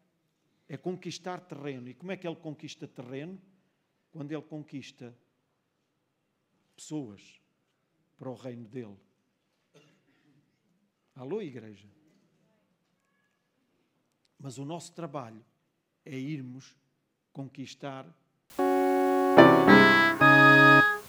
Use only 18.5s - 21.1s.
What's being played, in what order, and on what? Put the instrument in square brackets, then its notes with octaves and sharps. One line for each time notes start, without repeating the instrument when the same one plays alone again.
[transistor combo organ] C#4 F#4
[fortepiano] C3 E3 D5
[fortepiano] G2 C3 G#3 [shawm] E4
[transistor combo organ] C#3 D#4 D#6 [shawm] G#4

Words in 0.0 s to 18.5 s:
É conquistar terreno. E como é que ele conquista terreno? Quando ele conquista pessoas para o reino dele. Alô, igreja? Mas o nosso trabalho é irmos conquistar